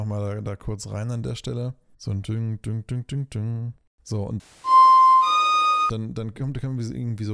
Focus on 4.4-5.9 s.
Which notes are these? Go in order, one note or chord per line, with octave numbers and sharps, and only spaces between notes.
C6
D#6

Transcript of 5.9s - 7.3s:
dann, dann kommt, können wir irgendwie so